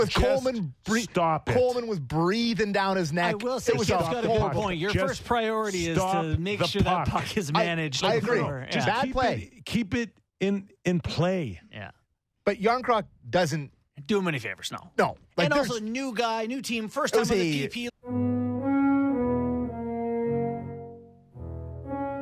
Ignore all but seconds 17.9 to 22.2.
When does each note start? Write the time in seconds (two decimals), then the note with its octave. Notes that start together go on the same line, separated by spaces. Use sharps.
18.06 G#2 B3
18.61 C#4
19.15 E2 B2 B3
19.70 A#3
20.24 F#2 C#3
21.32 E2 B2
21.87 C#4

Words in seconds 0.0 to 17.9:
With Just Coleman, bre- stop it. Coleman was breathing down his neck. I will say, it was Skip's a got a good point. Your Just first priority is to make the sure that puck. puck is managed. I agree. before. Just yeah. bad keep play. It, keep it in in play. yeah. But Järnkrok doesn't. Do him any favors, no. No, like and also, new guy, new team, first time was on a the PP.